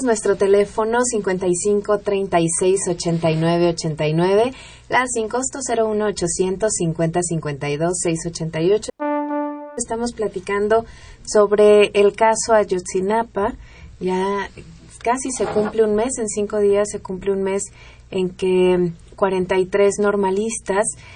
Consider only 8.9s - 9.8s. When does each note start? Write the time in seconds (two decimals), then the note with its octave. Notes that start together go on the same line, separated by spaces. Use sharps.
9.00 D4
9.29 D4